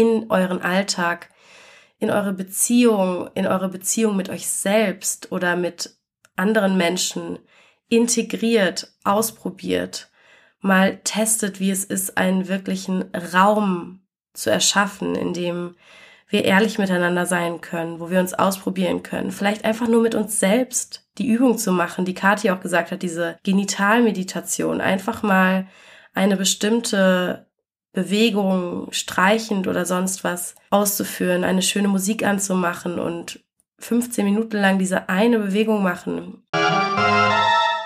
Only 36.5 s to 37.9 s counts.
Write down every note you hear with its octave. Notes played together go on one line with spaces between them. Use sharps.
E3 G#4 D5 F#5 F6
G3 D6
G#2 C5 F5 E6
E5 A5 A#5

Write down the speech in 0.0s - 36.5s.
in euren Alltag, in eure Beziehung, in eure Beziehung mit euch selbst oder mit anderen Menschen integriert, ausprobiert, mal testet, wie es ist, einen wirklichen Raum zu erschaffen, in dem wir ehrlich miteinander sein können, wo wir uns ausprobieren können. Vielleicht einfach nur mit uns selbst die Übung zu machen, die Kathi auch gesagt hat, diese Genitalmeditation. Einfach mal eine bestimmte Bewegung, streichend oder sonst was auszuführen, eine schöne Musik anzumachen und 15 Minuten lang diese eine Bewegung machen